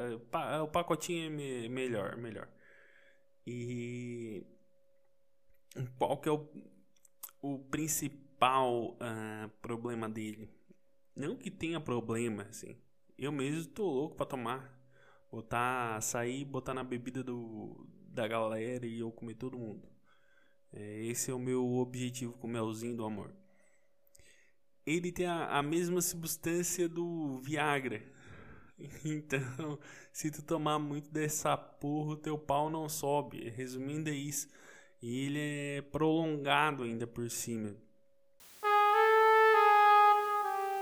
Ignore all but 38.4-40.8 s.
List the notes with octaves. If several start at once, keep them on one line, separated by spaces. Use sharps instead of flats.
G#4
A4
G#4
G#4
G4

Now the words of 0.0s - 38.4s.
o pacotinho é me, melhor, melhor. E qual que é o, o principal uh, problema dele? Não que tenha problema, assim, eu mesmo tô louco pra tomar. Botar, sair, botar na bebida do, da galera e eu comer todo mundo. É, esse é o meu objetivo com o melzinho do amor. Ele tem a, a mesma substância do Viagra. Então, se tu tomar muito dessa porra, o teu pau não sobe. Resumindo, é isso. E ele é prolongado ainda por cima.